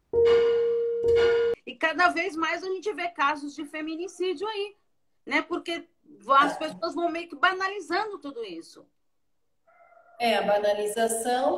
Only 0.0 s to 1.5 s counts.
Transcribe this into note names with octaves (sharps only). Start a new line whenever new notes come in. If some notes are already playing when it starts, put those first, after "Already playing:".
A#4
A#4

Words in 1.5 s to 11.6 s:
E cada vez mais a gente vê casos de feminicídio aí, né? Porque as pessoas vão meio que banalizando tudo isso. É, a banalização